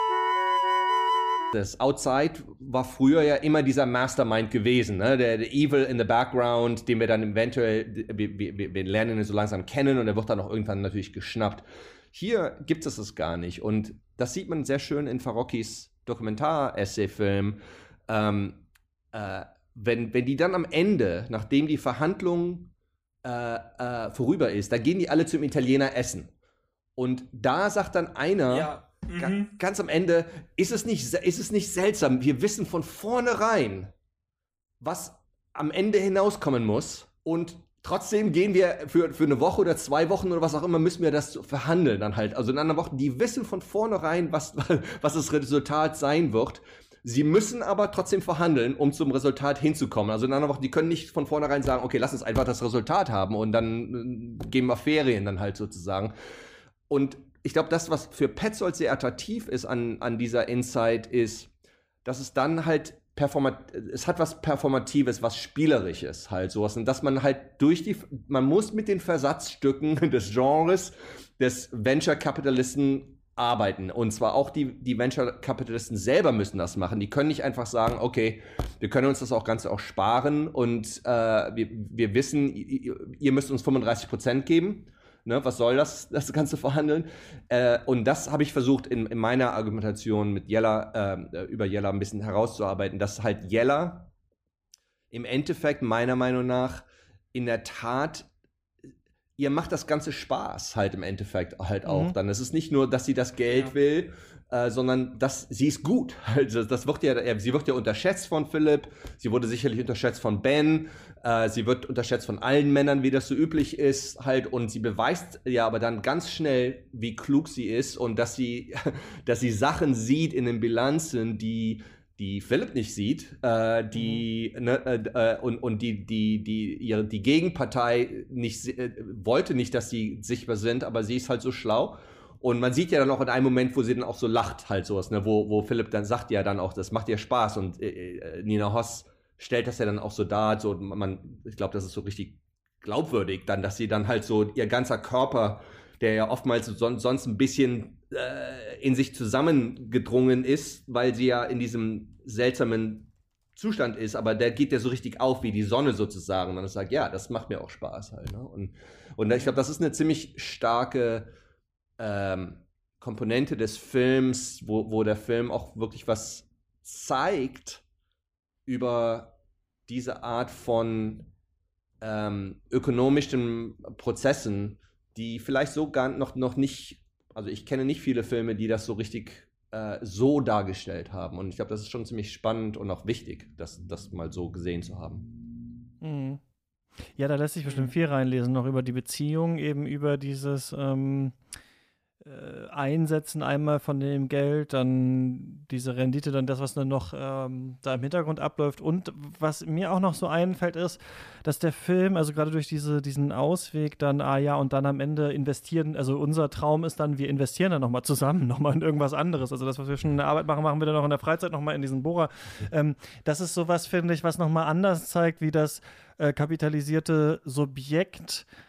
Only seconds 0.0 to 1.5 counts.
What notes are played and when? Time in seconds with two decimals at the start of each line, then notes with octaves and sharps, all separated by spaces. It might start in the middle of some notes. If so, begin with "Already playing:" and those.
Already playing: A4 B5
0.08 F#4
0.35 C#5
0.61 F#4
0.87 A4
1.12 F#4
1.38 E4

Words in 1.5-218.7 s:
Das Outside war früher ja immer dieser Mastermind gewesen, ne? Der, der Evil in the Background, den wir dann eventuell, wir, wir, wir lernen ihn so langsam kennen und er wird dann auch irgendwann natürlich geschnappt. Hier gibt es das gar nicht. Und das sieht man sehr schön in Farokkis Dokumentar-Essay-Film. Ähm, äh, wenn, wenn die dann am Ende, nachdem die Verhandlungen äh, äh, vorüber ist, da gehen die alle zum Italiener essen. Und da sagt dann einer, ja. mhm. ganz am Ende, ist es, nicht, ist es nicht seltsam, wir wissen von vornherein, was am Ende hinauskommen muss. Und trotzdem gehen wir für, für eine Woche oder zwei Wochen oder was auch immer, müssen wir das verhandeln dann halt. Also in einer Woche, die wissen von vornherein, was, was das Resultat sein wird. Sie müssen aber trotzdem verhandeln, um zum Resultat hinzukommen. Also in anderen Worten, die können nicht von vornherein sagen, okay, lass uns einfach das Resultat haben und dann äh, gehen wir Ferien dann halt sozusagen. Und ich glaube, das, was für Petzold sehr attraktiv ist an, an dieser Insight, ist, dass es dann halt performat es hat was Performatives, was Spielerisches halt sowas. Und dass man halt durch die, man muss mit den Versatzstücken des Genres des Venture-Kapitalisten arbeiten. Und zwar auch die, die Venture-Kapitalisten selber müssen das machen. Die können nicht einfach sagen, okay, wir können uns das auch Ganze auch sparen und äh, wir, wir wissen, ihr, müsst uns 35 Prozent geben. Ne, was soll das, das Ganze verhandeln? Äh, und das habe ich versucht in, in meiner Argumentation mit Jella, äh, über Jella ein bisschen herauszuarbeiten, dass halt Jella im Endeffekt meiner Meinung nach in der Tat ihr macht das ganze Spaß halt im Endeffekt halt auch Mhm. dann. Es ist nicht nur, dass sie das Geld Ja. will, äh, sondern dass sie ist gut. Also das wird ja, äh, sie wird ja unterschätzt von Philipp, sie wurde sicherlich unterschätzt von Ben, äh, sie wird unterschätzt von allen Männern, wie das so üblich ist halt und sie beweist ja aber dann ganz schnell, wie klug sie ist und dass sie, dass sie Sachen sieht in den Bilanzen, die die Philipp nicht sieht, äh, die ne, äh, äh, und und die die die ihre die Gegenpartei nicht äh, wollte nicht, dass sie sichtbar sind, aber sie ist halt so schlau. Und man sieht ja dann auch in einem Moment, wo sie dann auch so lacht halt sowas, ne, wo wo Philipp dann sagt ja dann auch, das macht ihr Spaß. Und äh, äh, Nina Hoss stellt das ja dann auch so dar, so man ich glaube, das ist so richtig glaubwürdig dann, dass sie dann halt so ihr ganzer Körper der ja oftmals son sonst ein bisschen äh, in sich zusammengedrungen ist, weil sie ja in diesem seltsamen Zustand ist, aber der geht ja so richtig auf wie die Sonne sozusagen. Und dann sagt, ja, das macht mir auch Spaß halt. Ne? Und, und ich glaube, das ist eine ziemlich starke ähm, Komponente des Films, wo, wo der Film auch wirklich was zeigt über diese Art von ähm, ökonomischen Prozessen, die vielleicht so gar noch, noch nicht, also ich kenne nicht viele Filme, die das so richtig äh, so dargestellt haben. Und ich glaube, das ist schon ziemlich spannend und auch wichtig, das, das mal so gesehen zu haben. Mhm. Ja, da lässt sich bestimmt viel reinlesen, noch über die Beziehung, eben über dieses ähm, äh, Einsetzen einmal von dem Geld, dann diese Rendite, dann das, was dann noch ähm, da im Hintergrund abläuft. Und was mir auch noch so einfällt, ist, dass der Film, also gerade durch diese, diesen Ausweg dann, ah ja, und dann am Ende investieren, also unser Traum ist dann, wir investieren dann nochmal zusammen, nochmal in irgendwas anderes. Also das, was wir schon in der Arbeit machen, machen wir dann auch in der Freizeit nochmal in diesen Bohrer. Ähm, das ist sowas, finde ich, was nochmal anders zeigt, wie das äh, kapitalisierte Subjekt